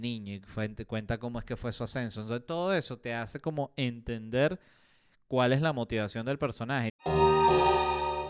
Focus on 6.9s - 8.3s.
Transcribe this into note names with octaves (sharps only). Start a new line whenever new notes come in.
D#2 G4 A#5 D#6
D2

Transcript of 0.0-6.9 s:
niño y cuenta cómo es que fue su ascenso. Entonces todo eso te hace como entender cuál es la motivación del personaje.